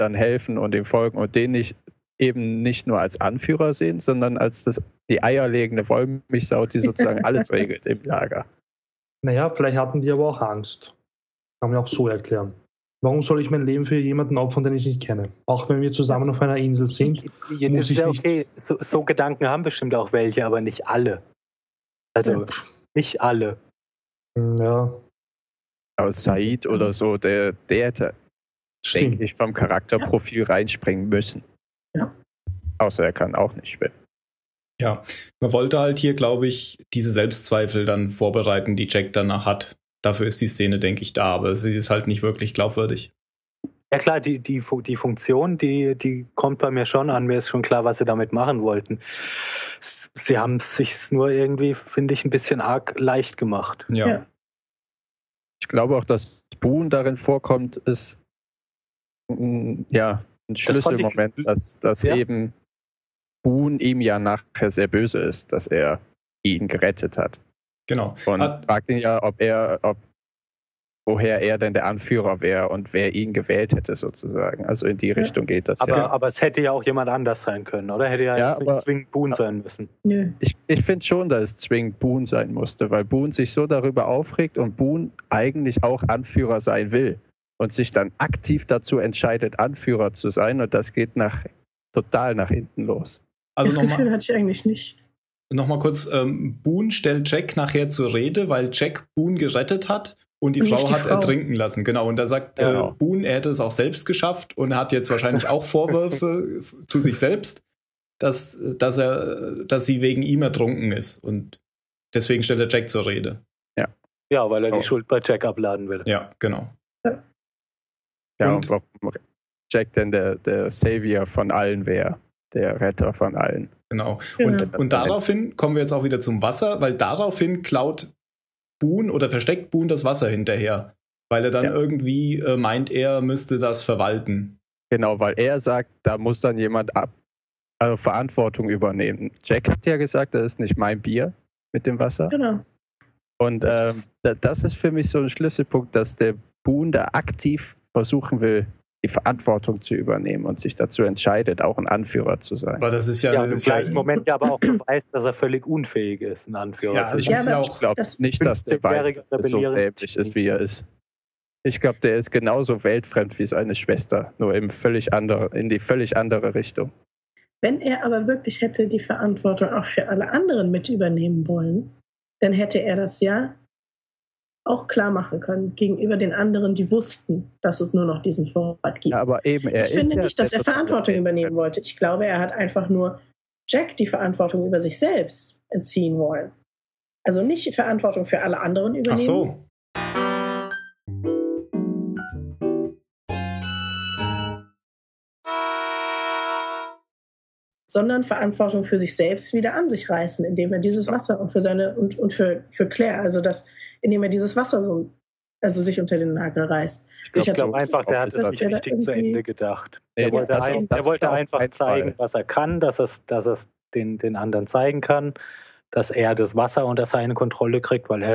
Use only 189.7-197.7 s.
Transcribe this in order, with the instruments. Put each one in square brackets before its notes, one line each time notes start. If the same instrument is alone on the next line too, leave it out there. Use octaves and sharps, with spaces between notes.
[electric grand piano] A#1 D#2 F3
[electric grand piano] F#3 B3 [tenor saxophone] G3
[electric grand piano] G6
[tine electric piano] G2
D4 E4 F#4 A4 B4
F3 F#3 G#3 A#3 D#4 F#4
F#5 F6 F#6
E2 D3
D#3 B3 E4 F#4 G4 D5
[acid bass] F#2 [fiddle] F4 [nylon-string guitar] C5 G#5
[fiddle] E6 F#6
[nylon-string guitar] D2 G#2 G#3
[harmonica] E4 F#4 A#4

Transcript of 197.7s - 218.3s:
sondern Verantwortung für sich selbst wieder an sich reißen, indem er dieses Wasser und für seine und, und für, für Claire, also das, indem er dieses Wasser so also sich unter den Nagel reißt. Ich, ich glaube einfach, der hat das nicht richtig zu Ende gedacht. Nee, er wollte, ein, er wollte einfach zeigen, was er kann, dass er es dass den, den anderen zeigen kann, dass er das Wasser unter seine Kontrolle kriegt, weil er ja.